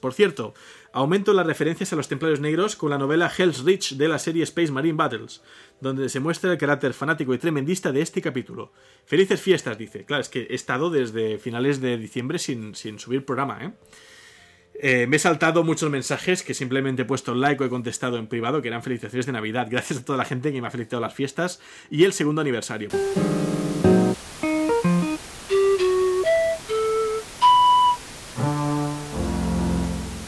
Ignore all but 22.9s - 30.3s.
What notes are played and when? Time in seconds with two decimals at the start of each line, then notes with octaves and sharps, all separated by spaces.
22.93 G4
23.16 D3 D#3 F3 G3 G#3
23.84 A#2 F#3 G#3 C4 D#4 F#4
24.43 D#4
24.69 A#4
24.84 F3
25.02 D#4
25.50 G4
25.78 F#4
26.24 E5
26.69 A4
27.42 B5
28.38 D3
29.13 C2 F2 A3